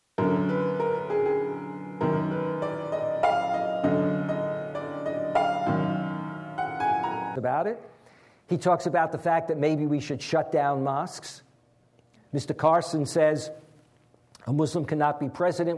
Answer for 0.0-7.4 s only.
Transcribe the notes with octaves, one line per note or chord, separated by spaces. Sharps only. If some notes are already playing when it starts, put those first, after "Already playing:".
F#2 D3 A#4
B4
A#4
G#4
G#4
F#2 D#3 A#4
B4
D5
D#5
F5
D#5
F#2 D3 D#5
D#5
D5
D#5
F5
F#2 D#3
F#5
G#5
A#5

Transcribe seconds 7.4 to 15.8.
about it. He talks about the fact that maybe we should shut down mosques. Mr. Carson says a Muslim cannot be president.